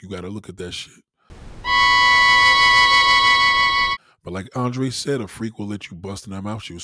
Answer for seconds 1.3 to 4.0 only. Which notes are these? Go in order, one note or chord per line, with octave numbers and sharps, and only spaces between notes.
B5 C#6